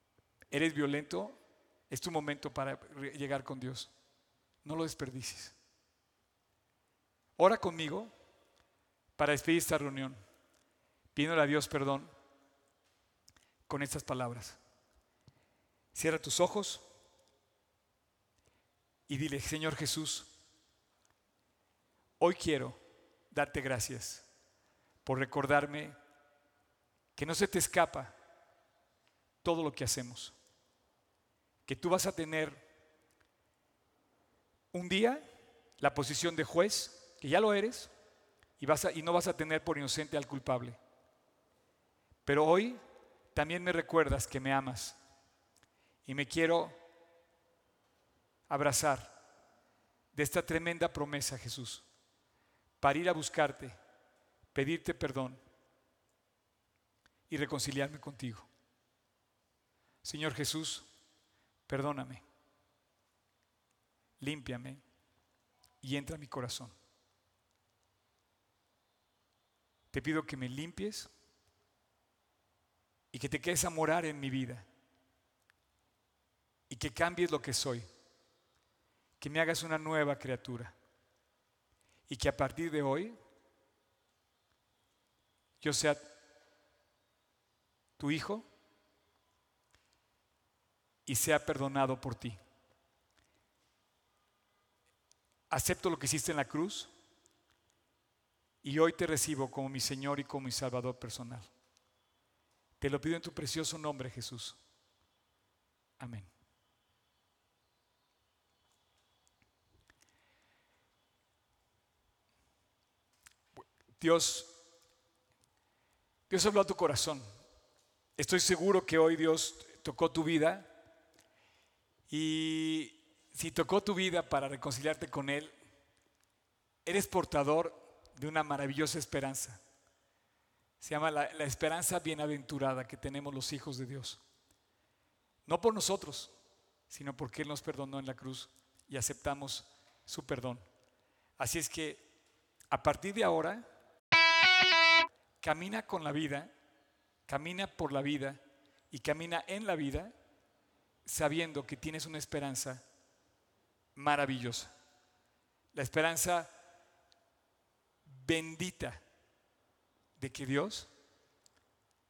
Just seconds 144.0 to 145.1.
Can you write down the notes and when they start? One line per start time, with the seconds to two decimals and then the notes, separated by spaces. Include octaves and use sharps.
144.13 E4
144.43 F#4
144.62 F#4
144.72 E4